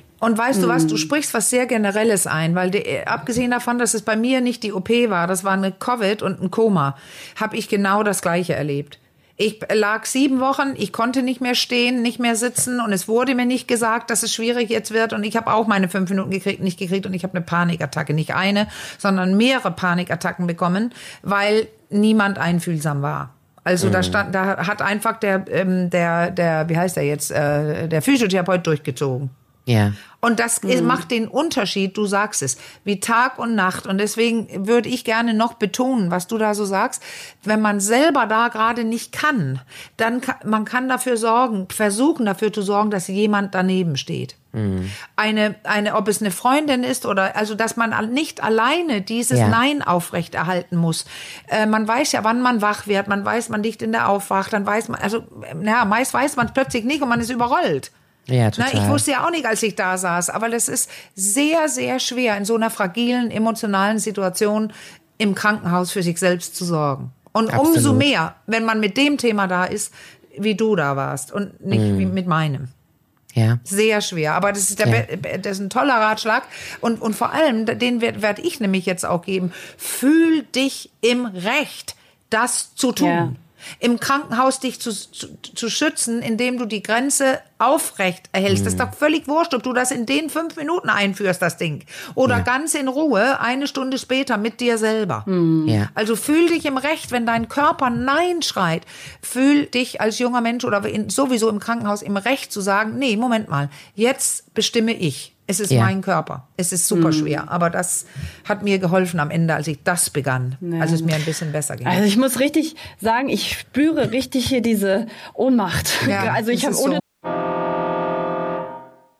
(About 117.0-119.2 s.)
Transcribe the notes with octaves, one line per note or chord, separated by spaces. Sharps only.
E2 C3 F3 D#4